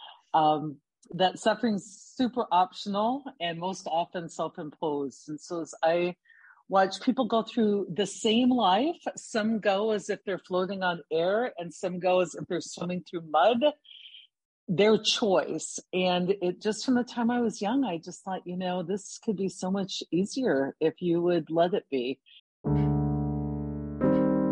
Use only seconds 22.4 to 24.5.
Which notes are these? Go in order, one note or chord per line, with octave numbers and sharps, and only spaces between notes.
D2 D3 G#3
D#3 G3 C4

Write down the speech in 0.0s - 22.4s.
Um, that suffering's super optional and most often self-imposed. And so as I watch people go through the same life, some go as if they're floating on air and some go as if they're swimming through mud their choice. And it just from the time I was young, I just thought, you know, this could be so much easier if you would let it be.